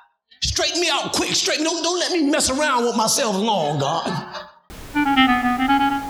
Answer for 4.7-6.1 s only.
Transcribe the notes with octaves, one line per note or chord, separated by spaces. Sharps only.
D4
C#4
C4
B3
B3
C4
C#4
C#4
C#4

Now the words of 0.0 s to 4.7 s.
straighten me out quick, straighten, don't, don't let me mess around with myself long, God.